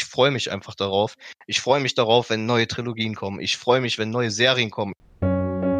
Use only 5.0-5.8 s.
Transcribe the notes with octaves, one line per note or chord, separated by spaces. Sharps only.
F#2 C#4
C#4